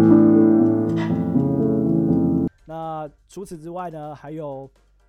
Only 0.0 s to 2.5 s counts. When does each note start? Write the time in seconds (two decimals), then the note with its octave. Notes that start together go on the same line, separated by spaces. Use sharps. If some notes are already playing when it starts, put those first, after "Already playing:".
Already playing: A2 E3 A3
0.11 D4
0.35 A3
0.60 A2
0.85 E3
1.10 F2
1.35 C#3
1.59 A3
1.84 E3
2.09 F2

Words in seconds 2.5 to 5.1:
那除此之外呢，还有